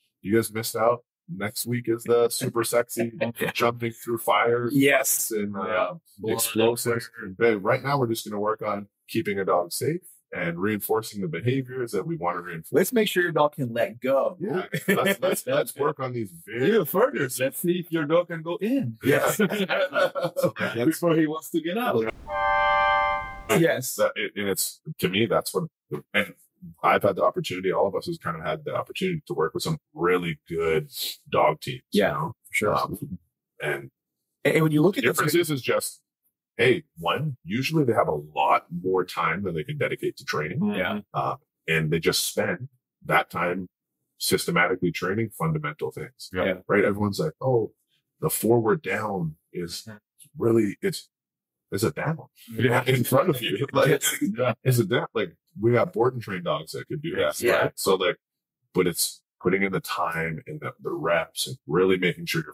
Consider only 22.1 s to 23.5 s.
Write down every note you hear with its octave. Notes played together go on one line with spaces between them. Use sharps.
D5 G5 A5 C6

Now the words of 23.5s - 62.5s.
yes. that, it, and it's to me that's what and I've had the opportunity. All of us has kind of had the opportunity to work with some really good dog teams. Yeah, you know? Sure. Um, and and when you look the at this, difference is, is just hey, one usually they have a lot more time than they can dedicate to training, Yeah. and they just spend that time systematically training fundamental things. Yeah. Yeah. Right. Everyone's like, oh, the forward down is really it's it's a down Yeah. in front of you. Like Yeah. is it that like we got board and trained dogs that could do that. Yeah. Right? So like, but it's putting in the time and the, the reps and really making sure your